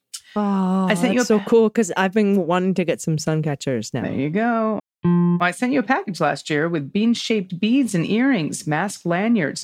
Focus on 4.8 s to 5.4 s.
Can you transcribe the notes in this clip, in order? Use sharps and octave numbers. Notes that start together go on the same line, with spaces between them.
F3